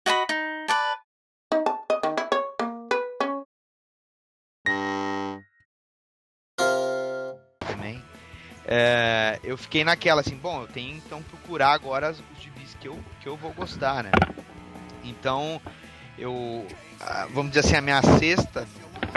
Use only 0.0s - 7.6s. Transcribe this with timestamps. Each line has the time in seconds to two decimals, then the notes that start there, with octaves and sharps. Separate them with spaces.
0.06 F#4 D#5 A5 B5
0.29 D#4
0.68 B4 D5 A5
1.52 D#4
1.66 A5
1.90 D#5
2.03 D#3
2.17 E4
2.32 C#5
2.59 A#3
2.91 B4
3.20 C#4
4.66 G2 A#6
6.59 C3 F4 A#4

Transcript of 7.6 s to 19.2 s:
também, é, eu fiquei naquela, assim, bom, eu tenho então procurar agora os gibis que eu, que eu vou gostar, né. Então, eu, vamos dizer assim, a minha cesta,